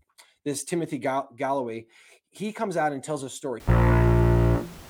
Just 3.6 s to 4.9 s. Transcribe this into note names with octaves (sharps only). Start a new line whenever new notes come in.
A#1